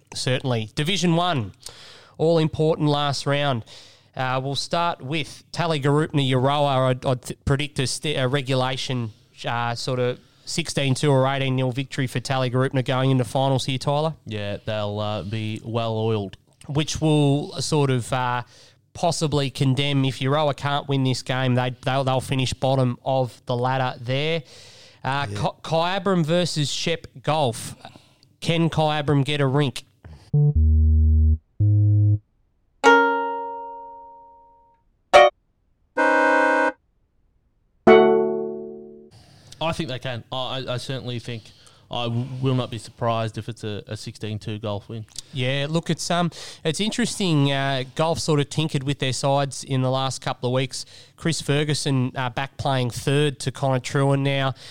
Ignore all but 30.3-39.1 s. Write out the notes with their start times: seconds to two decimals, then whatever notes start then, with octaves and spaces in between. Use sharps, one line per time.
30.34 D3
30.55 D#2
31.60 G#2
32.84 C#4 A#4
35.14 F4 F#4 D5 D#5
35.97 C#4 D#4 B4 C5
37.87 A3 F#4 E5 F#5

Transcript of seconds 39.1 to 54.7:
I think they can. I, I certainly think I will not be surprised if it's a, a 16-2 golf win. Yeah, look, it's um, it's interesting. Uh, golf sort of tinkered with their sides in the last couple of weeks. Chris Ferguson uh, back playing third to Connor Truen now.